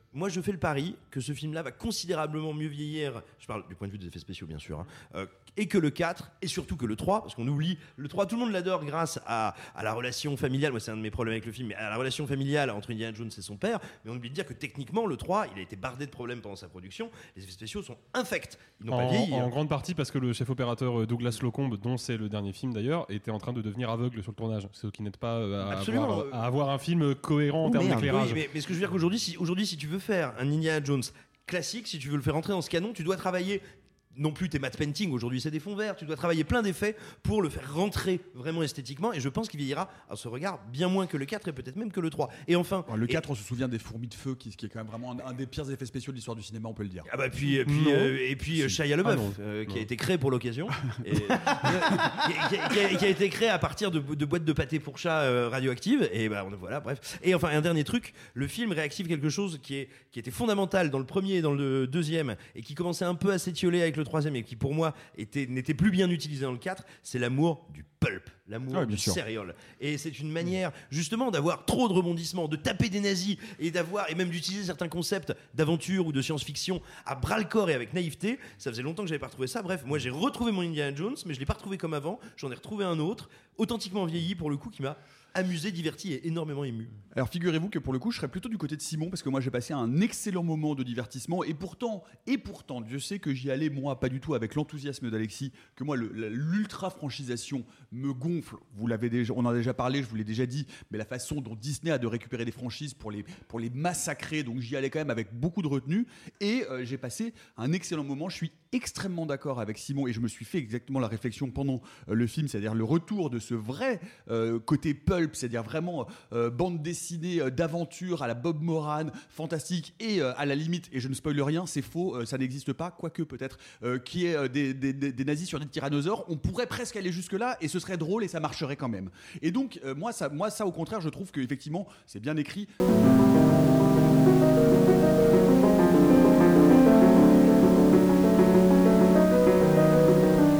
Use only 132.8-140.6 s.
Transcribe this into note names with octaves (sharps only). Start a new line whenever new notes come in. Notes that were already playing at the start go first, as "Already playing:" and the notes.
Already playing: F#3 B3
A2
C3
G3
D#3
C3
C3
G3
D#3
C3
F#4
D#4
A#3
F#3
F#4
D#4
A#3
F#3
C4
G#3
F3
D3
C4
G#3
F3
D3
C4
A3
F#3
D3
C4
A3
F#3
D3
F#3
C#4
A3
F#3
F#3
C#4
A3
F#3
D#4
B3
F#3
D#3
D#4
B3
F#3
D#3
D4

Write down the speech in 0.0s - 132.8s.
moi je fais le pari que ce film-là va considérablement mieux vieillir, je parle du point de vue des effets spéciaux bien sûr, hein, euh, et que le 4, et surtout que le 3, parce qu'on oublie, le 3 tout le monde l'adore grâce à, à la relation familiale, moi c'est un de mes problèmes avec le film, mais à la relation familiale entre Indiana Jones et son père, mais on oublie de dire que techniquement le 3, il a été bardé de problèmes pendant sa production, les effets spéciaux sont infects, ils n'ont pas En, vieilli. en hein. grande partie parce que le chef opérateur euh, Douglas Locombe, dont c'est le dernier film d'ailleurs, était en train de devenir aveugle sur le tournage. Ce qui n'aide pas euh, à avoir, à avoir un film cohérent en Oh, termes d'éclairage. Oui, mais, mais ce que je veux dire qu'aujourd'hui, si, aujourd'hui, si tu veux faire un Indiana Jones classique, si tu veux le faire entrer dans ce canon, tu dois travailler non plus tes matte painting, aujourd'hui c'est des fonds verts, tu dois travailler plein d'effets pour le faire rentrer vraiment esthétiquement, et je pense qu'il vieillira à ce regard bien moins que le 4 et peut-être même que le 3. Et enfin... Le et- 4, on se souvient des fourmis de feu, qui, qui est quand même vraiment un, un des pires effets spéciaux de l'histoire du cinéma, on peut le dire. Ah bah puis, et puis, euh, et puis euh, Shia LaBeouf, Ah euh, qui a été créé pour l'occasion, et- qui, a- qui a- qui a, qui a été créé à partir de, de boîtes de pâté pour chat euh, radioactives, et bah on- voilà, bref. Et enfin un dernier truc, le film réactive quelque chose qui est qui était fondamental dans le premier et dans le deuxième, et qui commençait un peu à s'étioler avec le troisième, et qui pour moi était n'était plus bien utilisé dans le 4, c'est l'amour du pulp, l'amour Ah, du serial. Et c'est une manière justement d'avoir trop de rebondissements, de taper des nazis et d'avoir et même d'utiliser certains concepts d'aventure ou de science-fiction à bras le corps et avec naïveté. Ça faisait longtemps que j'avais pas retrouvé ça. Bref, moi j'ai retrouvé mon Indiana Jones, mais je l'ai pas retrouvé comme avant. J'en ai retrouvé un autre, authentiquement vieilli pour le coup, qui m'a amusé, diverti et énormément ému. Alors figurez-vous que pour le coup, je serais plutôt du côté de Simon parce que moi j'ai passé un excellent moment de divertissement et pourtant, et pourtant, Dieu sait que j'y allais moi pas du tout avec l'enthousiasme d'Alexis, que moi l'ultra franchisation me gonfle. Vous l'avez déjà, on en a déjà parlé, je vous l'ai déjà dit, mais la façon dont Disney a de récupérer des franchises pour les pour les massacrer, donc j'y allais quand même avec beaucoup de retenue et euh, j'ai passé un excellent moment. Je suis extrêmement d'accord avec Simon et je me suis fait exactement la réflexion pendant euh, le film, c'est-à-dire le retour de ce vrai euh, côté pulp, c'est-à-dire vraiment euh, bande dessinée d'aventure à la Bob Moran, fantastique et à la limite, et je ne spoile rien, c'est faux, ça n'existe pas, quoique peut-être, qui est des, nazis sur des tyrannosaures, on pourrait presque aller jusque-là et ce serait drôle et ça marcherait quand même. Et donc, moi, ça, moi, ça au contraire, je trouve que effectivement, c'est bien écrit,